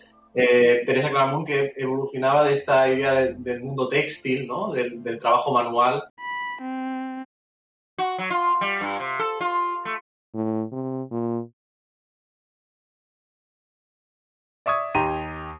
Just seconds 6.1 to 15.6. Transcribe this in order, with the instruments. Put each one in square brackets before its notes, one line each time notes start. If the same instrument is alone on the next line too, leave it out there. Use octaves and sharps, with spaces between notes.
[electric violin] B5
C4
[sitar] F#4
F#3
F4
G3
G2
C3
A4
F4
A3
[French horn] A2
C3
A#2
[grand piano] D5 E5 C#6 D#6 G#6
D#2 D#4 G4 A#5 C6 D#7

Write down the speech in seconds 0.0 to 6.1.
eh, Teresa Claramunt que evolucionaba de esta idea del, mundo textil, ¿no? del, trabajo manual,